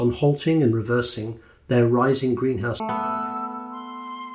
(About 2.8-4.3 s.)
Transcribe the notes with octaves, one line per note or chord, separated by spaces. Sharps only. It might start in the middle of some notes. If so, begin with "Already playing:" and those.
Already playing: A3
B3 E6
C6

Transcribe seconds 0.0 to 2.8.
on halting and reversing their rising greenhouse